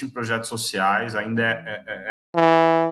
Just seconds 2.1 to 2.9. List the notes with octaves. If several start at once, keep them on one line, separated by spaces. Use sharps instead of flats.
E3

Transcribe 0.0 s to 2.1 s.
em projetos sociais, ainda é, é,